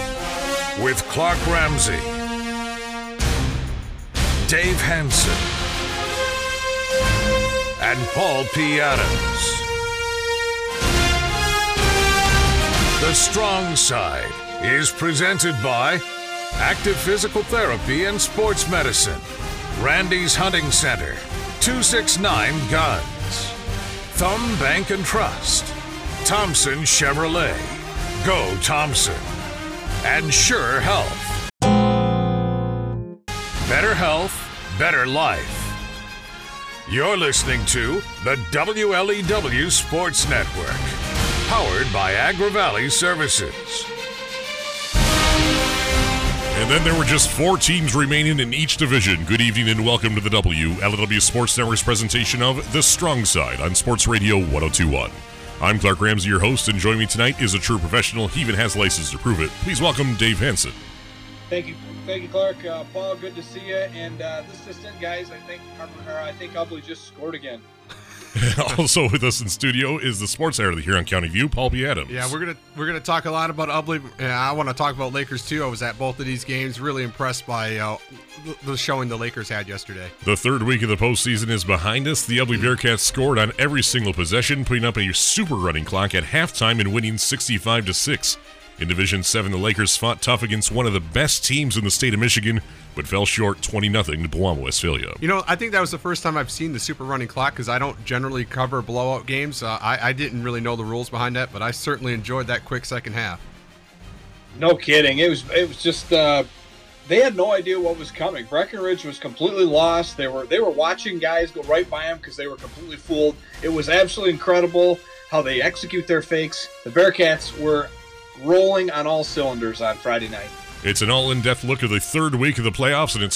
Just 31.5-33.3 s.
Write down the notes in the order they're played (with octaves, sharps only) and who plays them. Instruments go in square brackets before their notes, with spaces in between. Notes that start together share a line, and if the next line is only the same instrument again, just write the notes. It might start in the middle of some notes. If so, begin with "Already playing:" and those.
[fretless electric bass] A#1 [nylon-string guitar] F3 G#3 [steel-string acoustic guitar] B3 C4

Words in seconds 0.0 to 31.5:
with Clark Ramsey, Dave Hanson, and Paul P. Adams. The Strong Side is presented by Active Physical Therapy and Sports Medicine, Randy's Hunting Center, 269 Guns, Thumb Bank and Trust, Thompson Chevrolet, Go Thompson, and Sure Health.